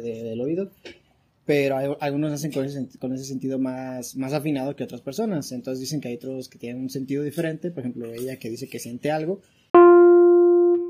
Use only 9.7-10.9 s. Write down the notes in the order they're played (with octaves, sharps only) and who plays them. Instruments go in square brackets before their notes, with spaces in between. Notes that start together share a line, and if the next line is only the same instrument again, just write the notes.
[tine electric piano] F4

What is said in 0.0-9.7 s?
de- del oído. Pero hay- algunos nacen con ese, con ese sentido más, más afinado que otras personas. Entonces dicen que hay otros que tienen un sentido diferente. Por ejemplo, ella que dice que siente algo.